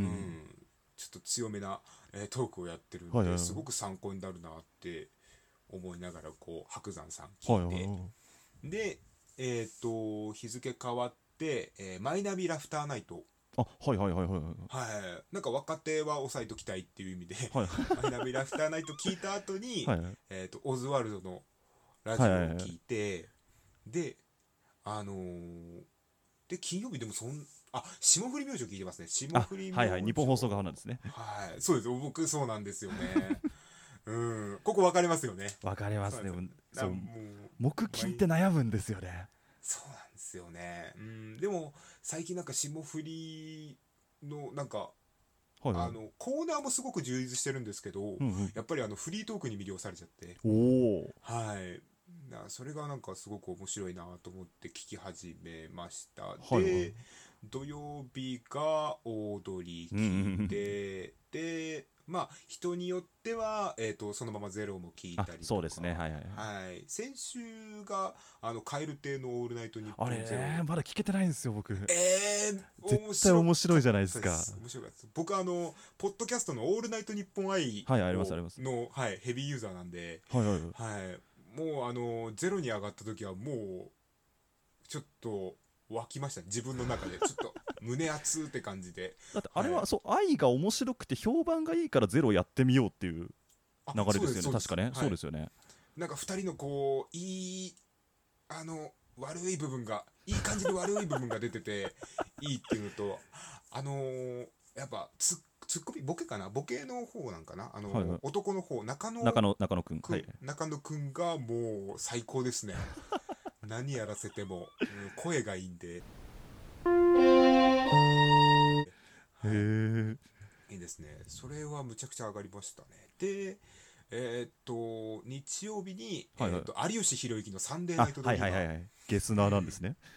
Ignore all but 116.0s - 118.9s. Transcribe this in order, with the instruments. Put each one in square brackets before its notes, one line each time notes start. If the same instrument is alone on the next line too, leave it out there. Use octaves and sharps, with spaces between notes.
[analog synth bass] F4
[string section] C4
[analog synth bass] D3 [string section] A#5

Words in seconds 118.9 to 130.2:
へえ。いいですね。それはむちゃくちゃ上がりましたね。でえーっと日曜日に、はいはい。えーっと有吉弘行の「サンデーあナイトドリーマー」はいはいはいはい。ゲスナーなんですね。